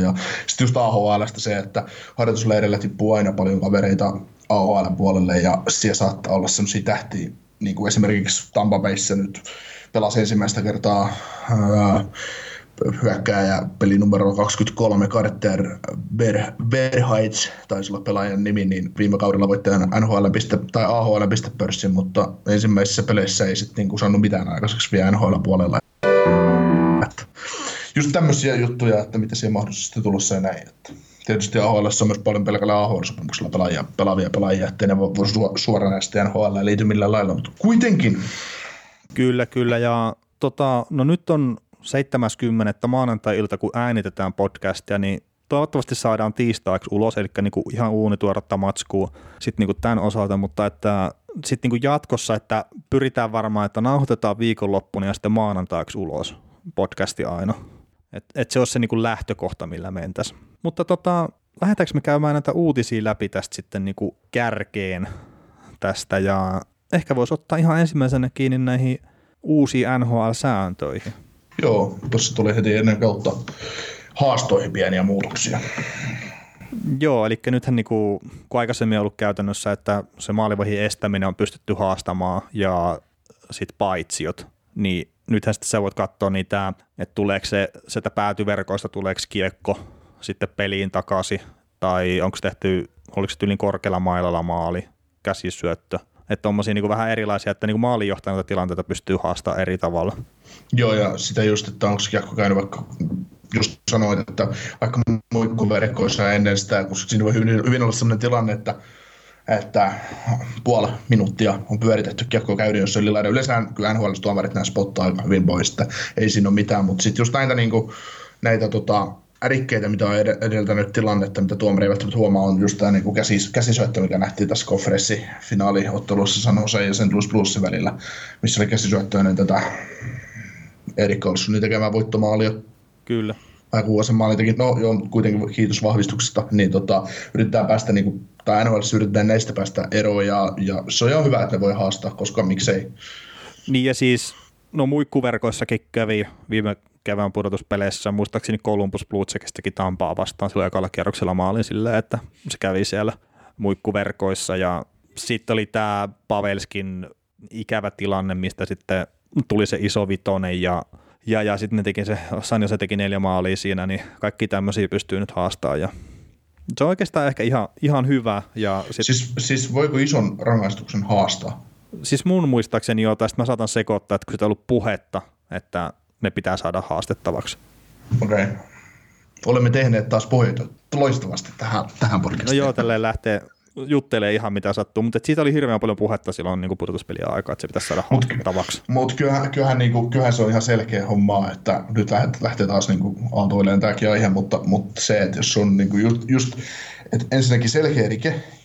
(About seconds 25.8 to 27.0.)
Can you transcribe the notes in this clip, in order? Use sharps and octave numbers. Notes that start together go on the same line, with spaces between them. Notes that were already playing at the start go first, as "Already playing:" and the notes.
G3 B4 D5
F2
B3
E3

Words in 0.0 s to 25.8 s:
Ja sitten just AHLstä se, että harjoitusleireillä tippuu aina paljon kavereita AHL puolelle ja siellä saattaa olla sellaisia tähtiä, niin kuin esimerkiksi Tampa Bayssä nyt pelasi ensimmäistä kertaa ää, hyökkääjä peli numero 23 Carter Ber, Berheitz, taisi olla pelaajan nimi, niin viime kaudella voitti NHL tai AHL pistepörssin, mutta ensimmäisissä peleissä ei sitten niinku saanut mitään aikaiseksi vielä NHL puolella.